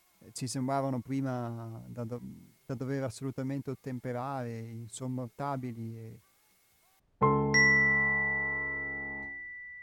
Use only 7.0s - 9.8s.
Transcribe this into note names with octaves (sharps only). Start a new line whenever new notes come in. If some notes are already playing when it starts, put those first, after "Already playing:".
C#2 A4 C6
B6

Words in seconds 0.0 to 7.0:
ci sembravano prima da, do, da dover assolutamente ottemperare, insormontabili e